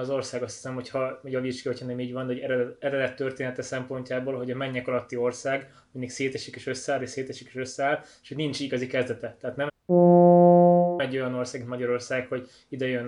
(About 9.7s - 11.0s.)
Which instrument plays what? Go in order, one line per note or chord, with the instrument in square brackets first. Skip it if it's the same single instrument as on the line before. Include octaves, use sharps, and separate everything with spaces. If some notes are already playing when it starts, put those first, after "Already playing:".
[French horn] F3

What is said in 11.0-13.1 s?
egy olyan ország, mint Magyarország, hogy ide, jön